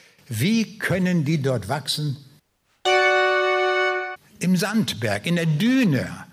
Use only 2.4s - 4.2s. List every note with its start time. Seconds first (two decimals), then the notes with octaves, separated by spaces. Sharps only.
2.85 F#4 D5 F#5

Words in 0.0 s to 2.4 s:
wie können die dort wachsen?